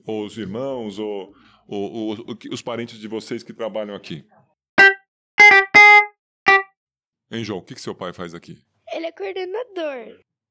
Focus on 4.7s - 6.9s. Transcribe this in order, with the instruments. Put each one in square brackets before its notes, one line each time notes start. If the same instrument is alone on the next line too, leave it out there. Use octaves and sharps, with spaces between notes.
[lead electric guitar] G4
G#4
G4
G#4
G4